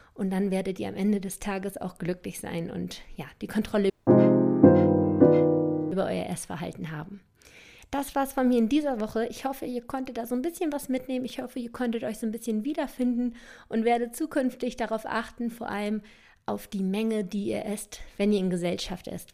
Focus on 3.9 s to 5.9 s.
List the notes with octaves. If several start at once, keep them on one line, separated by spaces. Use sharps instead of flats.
C3 F3 G#3 C4 D#4
G2 D#3 B3 F4 C5
D#3 B3 F4 B4 D5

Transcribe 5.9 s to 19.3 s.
über euer Essverhalten haben. Das war's von mir in dieser Woche. Ich hoffe, ihr konntet da so ein bisschen was mitnehmen. Ich hoffe, ihr konntet euch so ein bisschen wiederfinden und werdet zukünftig darauf achten, vor allem auf die Menge, die ihr esst, wenn ihr in Gesellschaft esst.